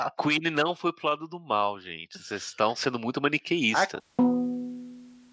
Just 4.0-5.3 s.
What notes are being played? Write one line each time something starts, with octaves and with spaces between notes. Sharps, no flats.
B3